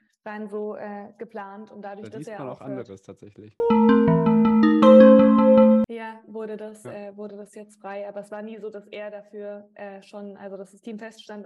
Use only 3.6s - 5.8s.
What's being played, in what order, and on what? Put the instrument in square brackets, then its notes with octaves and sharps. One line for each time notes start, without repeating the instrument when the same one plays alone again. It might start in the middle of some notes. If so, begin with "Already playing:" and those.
Already playing: [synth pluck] A#4
[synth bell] A3
C4
E3
A3
A3
D#4
[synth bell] A3 [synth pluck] C5
[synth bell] C#4
A3
A3
A3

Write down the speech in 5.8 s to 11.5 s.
Ja, wurde das, ja. Äh, wurde das jetzt frei. Aber es war nie so, dass er dafür äh, schon, also dass das Team feststand